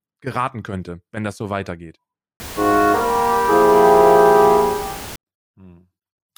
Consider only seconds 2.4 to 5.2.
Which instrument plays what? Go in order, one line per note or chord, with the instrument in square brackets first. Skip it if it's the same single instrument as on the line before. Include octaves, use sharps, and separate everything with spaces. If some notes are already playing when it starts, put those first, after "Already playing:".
[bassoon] G#2 [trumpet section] F4 F#4
[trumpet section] G3 G4 [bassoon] A#3
[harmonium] F3 A#3 E4 [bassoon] G#4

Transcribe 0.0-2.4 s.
geraten könnte, wenn das so weitergeht.